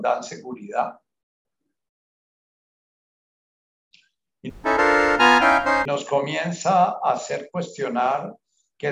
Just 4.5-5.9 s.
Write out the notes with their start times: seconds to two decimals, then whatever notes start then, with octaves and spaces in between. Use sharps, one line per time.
4.65 C#4 D#4 E4 A4
4.78 D4 F4 A4 A#4 C5
5.19 B3 F4 G#5 A#5 F6
5.41 C#4 D#4 E4 F5 G5
5.65 C#4 D#4 C5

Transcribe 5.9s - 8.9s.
nos comienza a hacer cuestionar qué